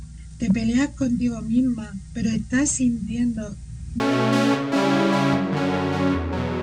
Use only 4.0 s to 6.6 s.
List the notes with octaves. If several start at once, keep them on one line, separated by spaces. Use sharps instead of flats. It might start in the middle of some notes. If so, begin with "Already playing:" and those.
Already playing: B2 A3 C#4
B2
A3 C#4
C#3
G3 C#4 E4
C#3
G3 C#4 E4
F#2
D3 F#3 C#4
F#2
D3 F#3 C#4
E2
B2 F#3